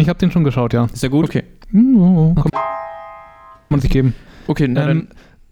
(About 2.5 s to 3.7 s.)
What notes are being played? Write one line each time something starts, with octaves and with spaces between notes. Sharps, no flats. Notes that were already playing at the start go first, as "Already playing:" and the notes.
E5 G5 G#5 A#5 C6 D#6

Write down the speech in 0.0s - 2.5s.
Ich habe den schon geschaut, ja. Ist ja gut. Okay, Hm, oh, oh, Kann Okay.